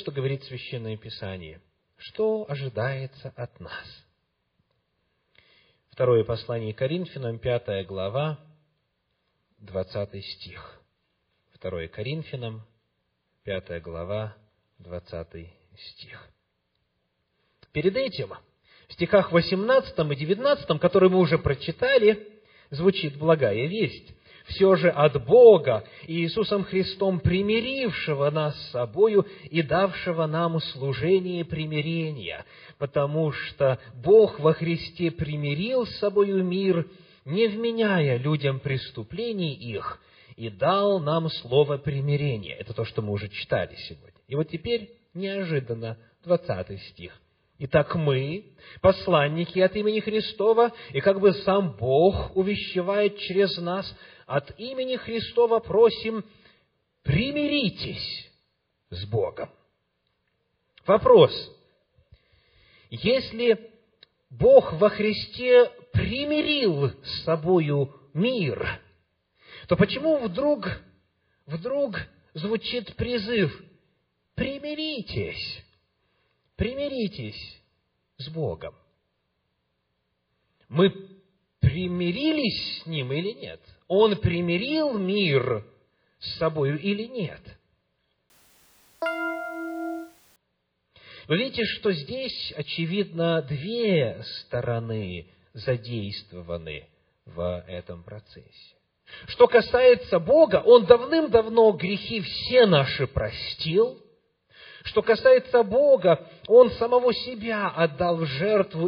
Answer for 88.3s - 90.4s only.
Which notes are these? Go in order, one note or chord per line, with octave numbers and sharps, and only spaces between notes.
E4 F5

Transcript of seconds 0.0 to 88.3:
что говорит Священное Писание. Что ожидается от нас? Второе послание Коринфянам, пятая глава, двадцатый стих. Второе Коринфянам, пятая глава, двадцатый стих. Перед этим в стихах 18 и 19, которые мы уже прочитали, звучит благая весть. Все же от Бога и Иисусом Христом, примирившего нас с собою и давшего нам служение примирения, потому что Бог во Христе примирил с собою мир, не вменяя людям преступлений их, и дал нам слово примирения. Это то, что мы уже читали сегодня. И вот теперь неожиданно 20 стих. Итак, мы, посланники от имени Христова, и как бы сам Бог увещевает через нас, от имени Христова просим, примиритесь с Богом. Вопрос. Если Бог во Христе примирил с собою мир, то почему вдруг, вдруг звучит призыв примиритесь, примиритесь с Богом. Мы примирились с Ним или нет? Он примирил мир с собою или нет?